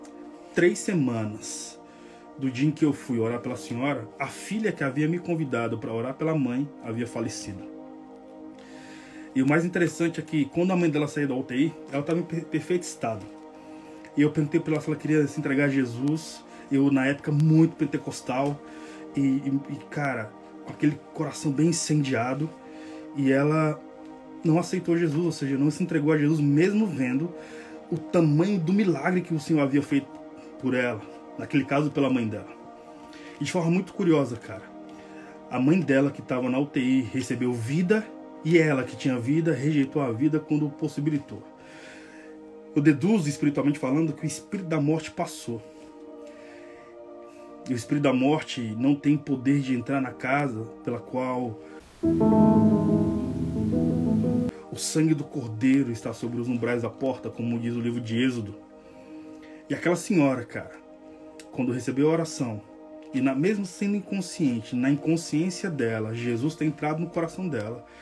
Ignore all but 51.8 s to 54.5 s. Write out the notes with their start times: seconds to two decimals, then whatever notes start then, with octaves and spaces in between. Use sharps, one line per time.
52.03 E2 E4
52.20 D3 A3
52.32 A3
52.37 E2 G#3
52.54 G#2 A3
52.70 E3 G#3
52.88 E3 G#3
53.05 E2
53.22 C3
53.39 E2
53.55 G#2 A3
53.72 E3 B3
53.90 E3 B3
54.06 A2 A3
54.24 F3 B3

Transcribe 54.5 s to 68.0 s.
o sangue do cordeiro está sobre os umbrais da porta, como diz o livro de Êxodo. E aquela senhora, cara, quando recebeu a oração, e na, mesmo sendo inconsciente, na inconsciência dela, Jesus tem entrado no coração dela,